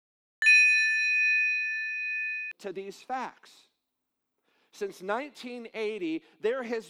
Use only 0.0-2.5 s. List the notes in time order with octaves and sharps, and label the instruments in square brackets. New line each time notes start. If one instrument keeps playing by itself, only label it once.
[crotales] A6 D#7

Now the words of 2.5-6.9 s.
to these facts. Since 1980, there has